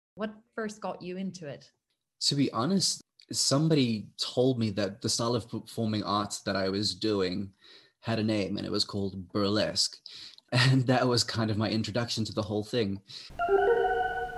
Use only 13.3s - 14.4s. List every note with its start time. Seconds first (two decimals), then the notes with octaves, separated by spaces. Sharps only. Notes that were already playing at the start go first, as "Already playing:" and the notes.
13.39 F5
13.48 G4
13.58 F#5
13.67 A#4
13.77 F#5